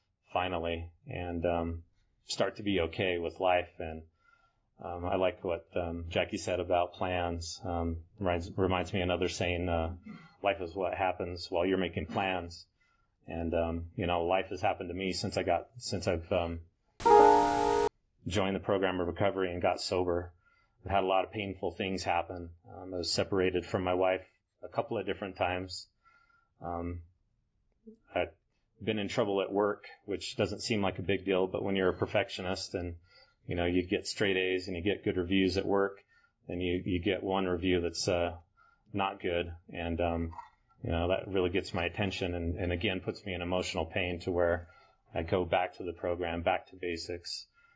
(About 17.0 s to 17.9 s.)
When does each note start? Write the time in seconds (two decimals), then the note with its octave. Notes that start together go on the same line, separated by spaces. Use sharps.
17.05 A#4
17.10 G#4
17.14 F5
17.19 D4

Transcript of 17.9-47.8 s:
joined the program of recovery and got sober. I've had a lot of painful things happen. Um, I was separated from my wife a couple of different times. Um, I've been in trouble at work, which doesn't seem like a big deal, but when you're a perfectionist and you know you get straight A's and you get good reviews at work, then you you get one review that's uh, not good, and um, you know that really gets my attention and, and again puts me in emotional pain to where I go back to the program, back to basics,